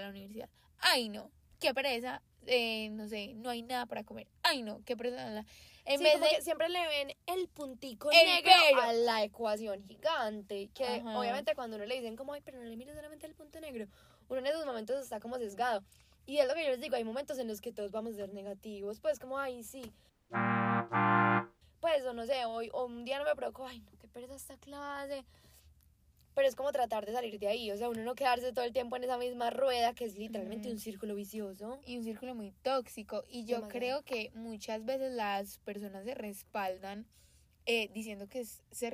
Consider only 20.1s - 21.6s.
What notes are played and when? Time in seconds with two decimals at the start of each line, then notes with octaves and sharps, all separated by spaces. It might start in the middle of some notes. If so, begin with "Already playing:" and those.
20.33 A#2 G3 A#3
20.91 A#2 G3 D4 F4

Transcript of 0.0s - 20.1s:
a la universidad. Ay, no, qué pereza, eh, no sé, no hay nada para comer. Ay, no, qué pereza. la- En Sí, vez como de que siempre le ven el puntico El negro pero. a la ecuación gigante. Que Ajá. obviamente cuando uno le dicen como, ay, pero no le mires solamente el punto negro, uno en esos momentos está como sesgado. Y es lo que yo les digo, hay momentos en los que todos vamos a ser negativos, pues como, ay, sí,